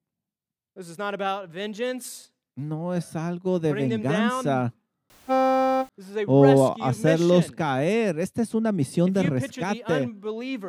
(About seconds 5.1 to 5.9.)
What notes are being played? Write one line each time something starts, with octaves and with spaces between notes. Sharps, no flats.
C4